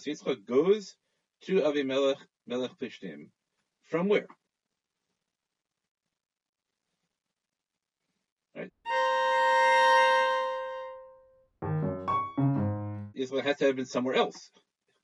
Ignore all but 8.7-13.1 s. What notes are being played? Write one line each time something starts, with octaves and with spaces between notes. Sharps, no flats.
C5 A#5
D#2
F#2
C#6
C#3
G#2